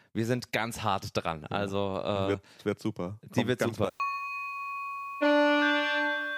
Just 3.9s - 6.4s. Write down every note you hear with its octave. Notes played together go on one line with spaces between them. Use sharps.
C#6
D4
G6